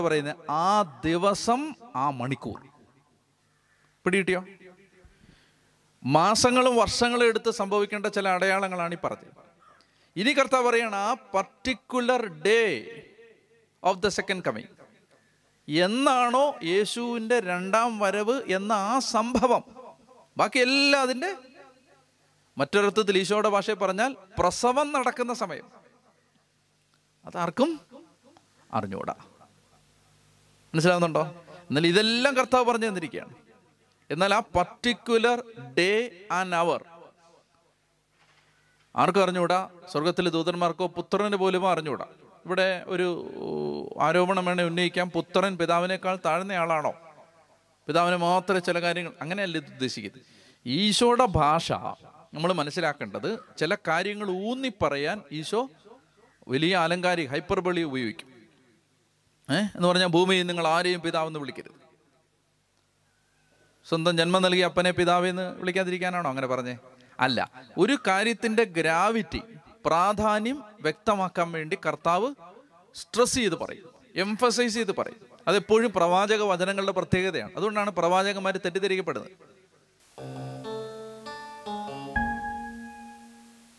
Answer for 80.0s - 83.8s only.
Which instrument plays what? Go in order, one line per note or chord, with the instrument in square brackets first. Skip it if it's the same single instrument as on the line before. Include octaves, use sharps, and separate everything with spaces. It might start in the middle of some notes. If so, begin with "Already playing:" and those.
[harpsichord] C2
C2
A3
D4
G#3
C#3
[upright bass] A#3 [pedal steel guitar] G#5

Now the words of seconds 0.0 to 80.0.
പറയുന്നത് ആ ദിവസം ആ മണിക്കൂർ. പിടികിട്ടിയോ? മാസങ്ങളും വർഷങ്ങളും എടുത്ത് സംഭവിക്കേണ്ട ചില അടയാളങ്ങളാണ് ഈ പറഞ്ഞത്. ഇനി കർത്താവ് പറയണം ആ particular day of the second coming എന്നാണോ യേശുവിന്റെ രണ്ടാം വരവ് എന്ന ആ സംഭവം? ബാക്കി എല്ലാം അതിന്റെ മറ്റൊരർത്ഥത്തിൽ ഈശോയുടെ ഭാഷയിൽ പറഞ്ഞാൽ പ്രസവം നടക്കുന്ന സമയം. അതാർക്കും അറിഞ്ഞൂടാ മനസ്സിലാവുന്നുണ്ടോ? എന്നാൽ ഇതെല്ലാം കർത്താവ് പറഞ്ഞു തന്നിരിക്കുകയാണ്. എന്നാൽ ആ പർട്ടിക്കുലർ ഡേ ആൻഡ് അവർ ആർക്കും അറിഞ്ഞുകൂടാ? സ്വർഗത്തിലെ ദൂതന്മാർക്കോ പുത്രന് പോലും അറിഞ്ഞുകൂടാ? ഇവിടെ ഒരു ആരോപണം വേണേ ഉന്നയിക്കാം. പുത്രൻ പിതാവിനേക്കാൾ താഴ്ന്നയാളാണോ പിതാവിനെ മാത്രമേ ചില കാര്യങ്ങൾ അങ്ങനെയല്ല ഇത് ഉദ്ദേശിക്കുന്നത്? ഈശോയുടെ ഭാഷ നമ്മൾ മനസ്സിലാക്കേണ്ടത് ചില കാര്യങ്ങൾ ഊന്നി പറയാൻ ഈശോ വലിയ അലങ്കാരിക ഹൈപ്പർബളി ഉപയോഗിക്കും. ഏഹ് എന്ന് പറഞ്ഞാൽ ഭൂമിയിൽ നിങ്ങൾ ആരെയും പിതാവെന്ന് വിളിക്കരുത്. സ്വന്തം ജന്മം നൽകിയ അപ്പനെ പിതാവെന്ന് വിളിക്കാതിരിക്കാനാണോ അങ്ങനെ പറഞ്ഞേ? അല്ല. ഒരു കാര്യത്തിന്റെ ഗ്രാവിറ്റി പ്രാധാന്യം വ്യക്തമാക്കാൻ വേണ്ടി കർത്താവ് സ്ട്രെസ് ചെയ്ത് പറയും എംഫസൈസ് ചെയ്ത് പറയും. അതെപ്പോഴും പ്രവാചക വചനങ്ങളുടെ പ്രത്യേകതയാണ്. അതുകൊണ്ടാണ് പ്രവാചകന്മാർ തെറ്റിദ്ധരിക്കപ്പെടുന്നത്.